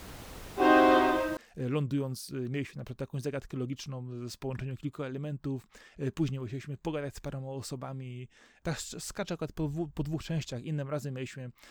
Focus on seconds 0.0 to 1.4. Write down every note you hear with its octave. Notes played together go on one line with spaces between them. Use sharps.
C4 D#4 E4 F#4 G4 C5